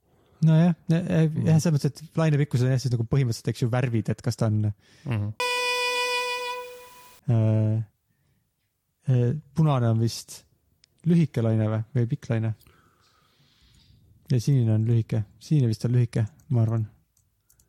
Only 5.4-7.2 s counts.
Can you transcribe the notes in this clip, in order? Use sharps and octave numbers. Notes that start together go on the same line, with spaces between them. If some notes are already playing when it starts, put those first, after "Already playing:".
Already playing: B4